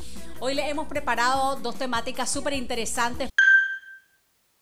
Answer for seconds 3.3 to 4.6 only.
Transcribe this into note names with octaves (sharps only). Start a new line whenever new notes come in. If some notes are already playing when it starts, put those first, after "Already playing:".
G6